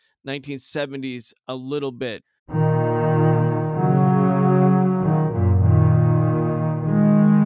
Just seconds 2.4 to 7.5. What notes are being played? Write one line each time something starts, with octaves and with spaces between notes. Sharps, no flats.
A#2 D#3
C#3 F#3
A#2 D#3
F#2 A#2
A#2 D#3
D#3 G#3